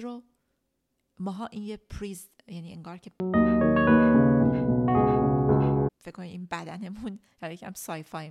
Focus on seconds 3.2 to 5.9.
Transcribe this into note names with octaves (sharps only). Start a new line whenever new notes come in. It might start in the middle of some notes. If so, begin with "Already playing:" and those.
Already playing: F#3
D#2 D#5
D#3 C#5
C#5
D#2 B4
C#3
B1
B2
F#4
C#2 G#4
C#3
C#2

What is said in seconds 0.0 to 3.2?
رو ماها این یه پریز یعنی انگار که